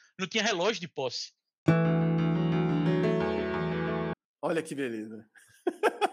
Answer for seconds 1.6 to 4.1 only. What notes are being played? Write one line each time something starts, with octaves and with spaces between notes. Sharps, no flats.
E3 A3
D2
D2
D2
F#3
D2
D3
F#3
A3
E2
A3
E2
E3
A3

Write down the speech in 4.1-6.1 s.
Olha que beleza.